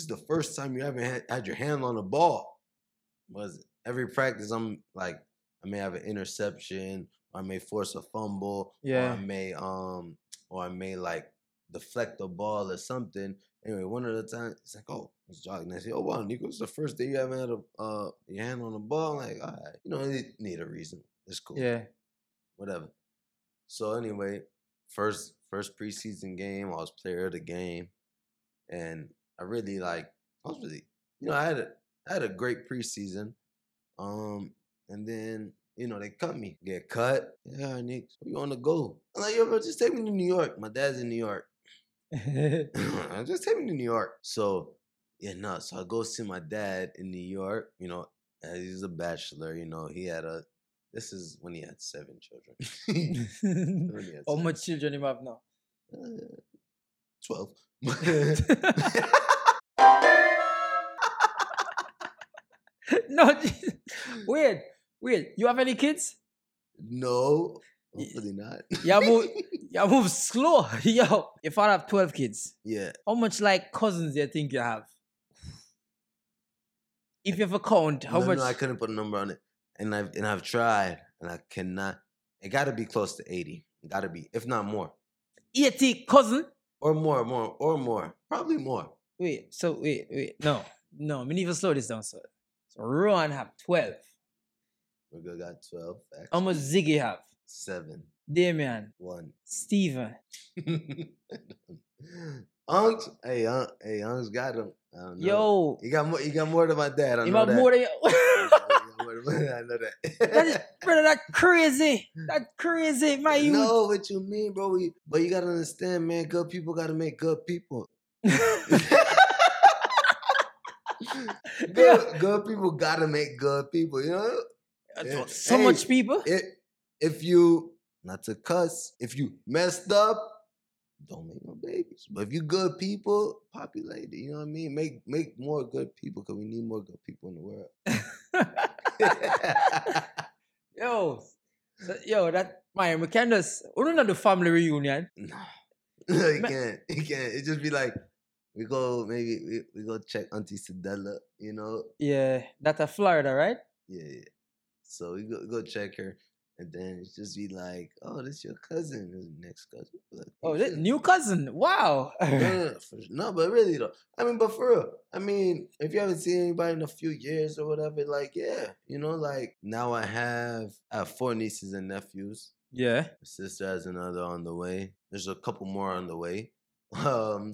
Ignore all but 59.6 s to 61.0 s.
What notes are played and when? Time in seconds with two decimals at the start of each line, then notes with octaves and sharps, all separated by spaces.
59.78 C3 C4 G4 F5 A#5 B5
60.02 E4 F4 D5 D#5 F#5
60.36 C#5 F5 E6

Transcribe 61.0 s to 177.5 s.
no, weird, wait. You have any kids? no, hopefully not. Yeah, move, move slow. Yo, your father have 12 kids. yeah. How much like cousins do you think you have? If you have a count, how no, much? No, I couldn't put a number on it, and I've and I've tried, and I cannot. It got to be close to eighty. Got to be, if not more, 80 cousin? Or more, more, or more. Probably more. Wait, so wait, wait. No, no, me need to slow this down, sir. So Rohan have 12. We're good. Got twelve. Facts. How much Ziggy have? Seven. Damian, One. Stephen. Unks, hey, Unc, hey, Unc's got him. I don't know. Yo, he got more. He got more than my dad. I you know have that. more than He got more than my dad, I know that. that is, brother, that crazy. That crazy, my You know what you mean, bro. We, but you gotta understand, man. Good people gotta make good people. Good, good people gotta make good people. You know, so Hey, much people. if if you not to cuss, if you messed up, don't make no babies. But if you good people, populate it. You know what I mean? Make make more good people because we need more good people in the world. yo, so, yo, that my just we don't do family reunion. no, no, you can't. You can't. It just be like we go maybe we, we go check Auntie Cedella. You know, Yeah, that's a Florida, right? Yeah, yeah. So we go go check her, and then it's just be like, "Oh, this your cousin, this next cousin." Like, Oh, this new cousin. Wow. no, no, no, no, but really though, I mean, but for real, I mean, if you haven't seen anybody in a few years or whatever, like, yeah, you know, like now I have I have four nieces and nephews. yeah. My sister has another on the way. There's a couple more on the way. Um,